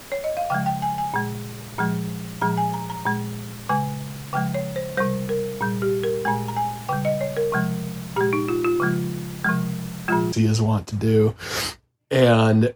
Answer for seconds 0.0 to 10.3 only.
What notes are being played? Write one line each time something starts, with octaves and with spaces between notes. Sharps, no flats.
C#5
D#5
F5
C#3 F3 G#3 G5
G5
G#5
G#5
A#2 G#3
A#2 F3 G#3
A#2 F3 G#3 A#5
G#5
A#5
A#5
A#2 G#3
C#3 G#3 G#5
C#3 F3 G#3 G5
C#5
C5
C3 G3 C5
A#4
A#2 G3
G4
A#4
A#2 G#3 G#5
A#5
G#5
C#3 G3 G5
D#5
C#5
A#4
C3 F3 G#3
A#2 G#3 G4
D#4
F4
F4
C#3 F3 G#3
C3 F3 G#3
A#2 F3 G#3 F4